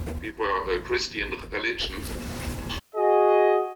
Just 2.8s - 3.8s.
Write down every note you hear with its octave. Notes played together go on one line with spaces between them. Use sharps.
F#4 G#4 D#5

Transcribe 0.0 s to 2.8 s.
we were a Christian religion